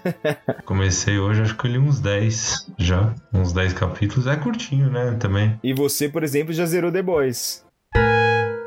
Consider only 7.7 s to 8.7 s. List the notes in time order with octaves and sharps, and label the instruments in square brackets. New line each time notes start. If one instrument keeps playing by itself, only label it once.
[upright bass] A2 [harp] A#4 B4 [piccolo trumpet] G#5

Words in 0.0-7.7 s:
Comecei hoje, acho que eu li uns 10 já. Uns 10 capítulos. É curtinho, né? Também. E você, por exemplo, já zerou The Boys.